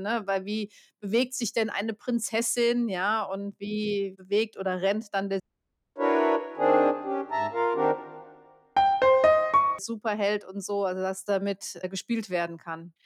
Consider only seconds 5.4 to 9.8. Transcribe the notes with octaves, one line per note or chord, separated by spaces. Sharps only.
D4 E4 F#4 A#4 B4 C#5
D#3 C4 D4 G#4
C#4 G4
G#2 E5 A5 A#5
F4 A#4 F5
D#3 C4 D4 F#4 G4 A#4
G5
C5
D#5
C#6